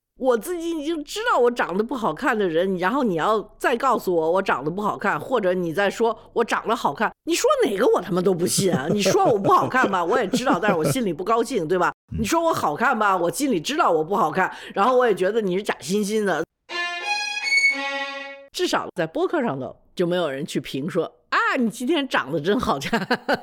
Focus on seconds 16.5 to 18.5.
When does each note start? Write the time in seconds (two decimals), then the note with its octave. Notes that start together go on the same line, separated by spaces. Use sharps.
16.70 F4
17.02 G#5
17.43 C#7
17.73 C#4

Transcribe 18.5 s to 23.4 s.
至少在播客上头就没有人去评说啊，你今天长得真好看。